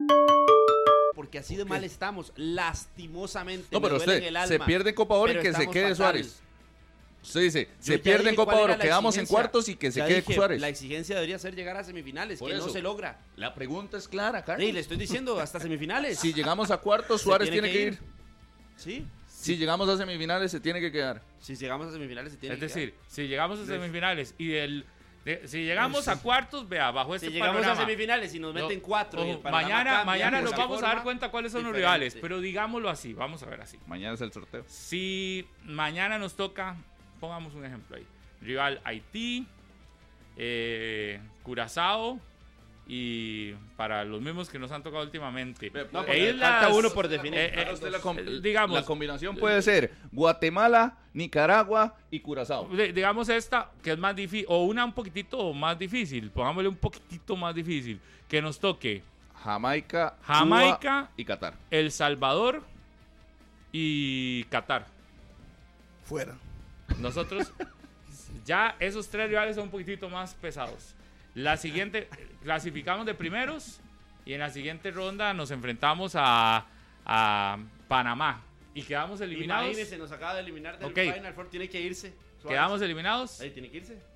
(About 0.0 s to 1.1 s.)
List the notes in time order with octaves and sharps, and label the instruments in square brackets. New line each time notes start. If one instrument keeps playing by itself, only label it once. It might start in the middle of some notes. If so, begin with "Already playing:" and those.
Already playing: [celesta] D4
D5 C#6
C#6
A4 D6
E6
D5 D6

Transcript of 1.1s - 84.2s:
porque así de mal estamos, lastimosamente. No, me pero duele en usted el se pierde Copa Oro y que se quede fatal. Suárez. Usted dice, se pierde en Copa Oro, quedamos en cuartos y que se Ya quede dije, Suárez. La exigencia debería ser llegar a semifinales, Por que eso. no se logra. La pregunta es clara, Carlos. Sí, le estoy diciendo hasta semifinales. Si llegamos a cuartos, Suárez tiene que ir. Sí. Si llegamos a semifinales, se tiene que quedar. Si llegamos a semifinales se tiene Es que decir, si llegamos a semifinales y del, de- si llegamos a cuartos, vea, bajo quedar. este si llegamos panorama, a semifinales y nos meten No, cuatro y el ojo, panorama mañana cambia, mañana pues, nos vamos a dar cuenta cuáles son los rivales, pero digámoslo así, vamos a ver así. Mañana es el sorteo. Si mañana nos toca, pongamos un ejemplo ahí, rival Haití, eh, Curazao y para los mismos que nos han tocado últimamente. No, e falta uno por definir. eh, eh, la, com- eh, digamos, la combinación puede ser Guatemala, Nicaragua y Curazao. di- digamos esta que es más difícil, o una un poquitito más difícil, pongámosle un poquitito más difícil, que nos toque Jamaica, Jamaica. Cuba y Qatar. El Salvador y Qatar. Fuera. Nosotros, ya esos tres rivales son un poquitito más pesados. La siguiente, clasificamos de primeros y en la siguiente ronda nos enfrentamos a, a Panamá y quedamos eliminados. Imagínese, nos acaba de eliminar del Ok. Final Four, tiene que irse. Suárez. Quedamos eliminados. Ahí tiene que irse.